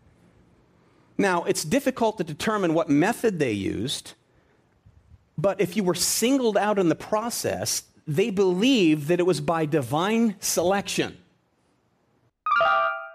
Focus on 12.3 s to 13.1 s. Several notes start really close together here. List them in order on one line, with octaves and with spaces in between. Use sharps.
D#6 D6 F6 E5 G5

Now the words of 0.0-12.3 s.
Now, it's difficult to determine what method they used, but if you were singled out in the process, they believed that it was by divine selection.